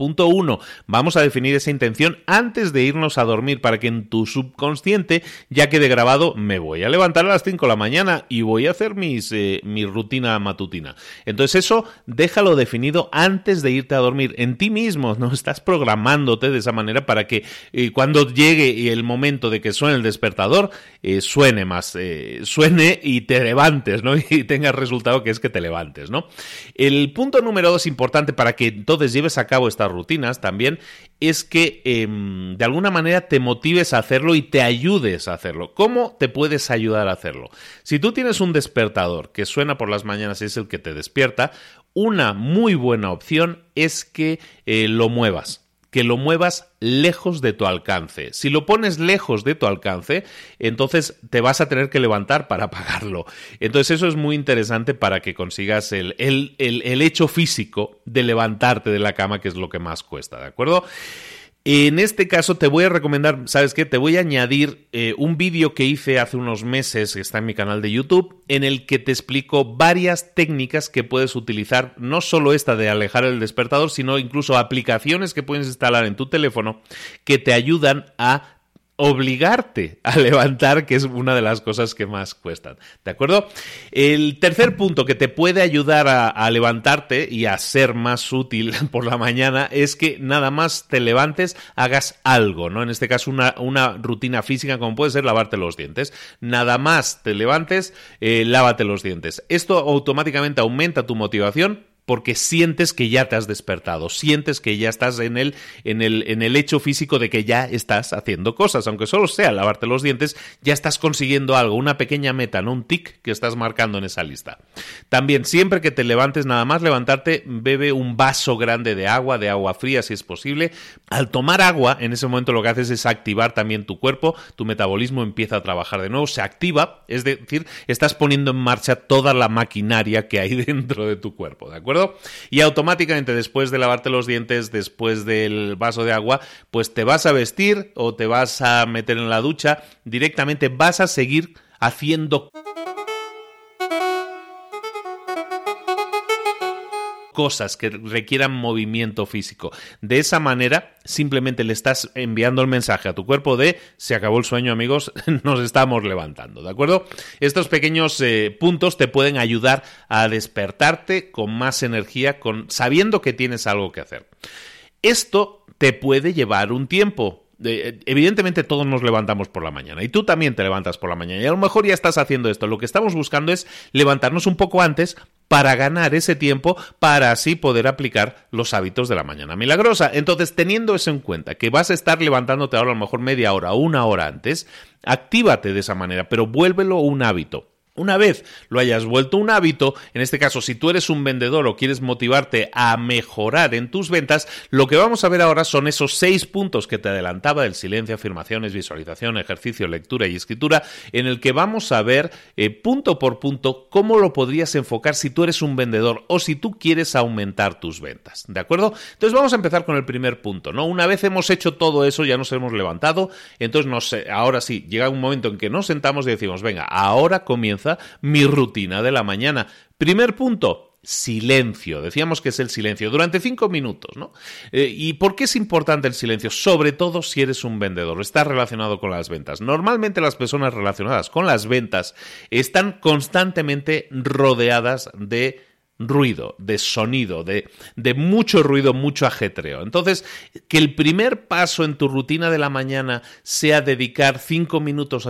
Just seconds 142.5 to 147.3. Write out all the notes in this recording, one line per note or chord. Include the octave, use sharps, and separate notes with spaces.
D#4
G#4
E4
F#4
G#4
A4
F#4
E4
F#4
G#4
A4
G#4
F#4
F#4
E4
F#4
G#4
F#4
G#4
G#4
A4
G#4
F#4
G#4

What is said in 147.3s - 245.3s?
cosas que requieran movimiento físico. De esa manera, simplemente le estás enviando el mensaje a tu cuerpo de se acabó el sueño, amigos, nos estamos levantando, ¿de acuerdo? Estos pequeños eh, puntos te pueden ayudar a despertarte con más energía, con sabiendo que tienes algo que hacer. Esto te puede llevar un tiempo. Eh, evidentemente todos nos levantamos por la mañana y tú también te levantas por la mañana y a lo mejor ya estás haciendo esto. Lo que estamos buscando es levantarnos un poco antes para ganar ese tiempo para así poder aplicar los hábitos de la mañana milagrosa. Entonces, teniendo eso en cuenta, que vas a estar levantándote ahora a lo mejor media hora una hora antes, actívate de esa manera, pero vuélvelo un hábito. Una vez lo hayas vuelto un hábito, en este caso si tú eres un vendedor o quieres motivarte a mejorar en tus ventas, lo que vamos a ver ahora son esos seis puntos que te adelantaba del silencio, afirmaciones, visualización, ejercicio, lectura y escritura, en el que vamos a ver eh, punto por punto cómo lo podrías enfocar si tú eres un vendedor o si tú quieres aumentar tus ventas. ¿De acuerdo? Entonces vamos a empezar con el primer punto, ¿no? Una vez hemos hecho todo eso, ya nos hemos levantado, entonces ahora sí, llega un momento en que nos sentamos y decimos, venga, ahora comienza mi rutina de la mañana. Primer punto, silencio. Decíamos que es el silencio durante cinco minutos, ¿no? Eh, ¿Y por qué es importante el silencio? Sobre todo si eres un vendedor, está relacionado con las ventas. Normalmente las personas relacionadas con las ventas están constantemente rodeadas de ruido, de sonido, de, de, mucho ruido, mucho ajetreo. Entonces, que el primer paso en tu rutina de la mañana sea dedicar cinco minutos a